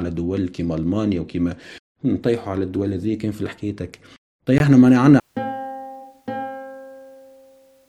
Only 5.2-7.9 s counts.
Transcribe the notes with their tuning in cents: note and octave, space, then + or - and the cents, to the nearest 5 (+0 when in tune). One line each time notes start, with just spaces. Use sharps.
C4 +30
C4 +35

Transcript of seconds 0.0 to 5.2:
على دول كيما ألمانيا وكيما نطيحوا على الدول هذه كان في حكايتك طيحنا معناها عندنا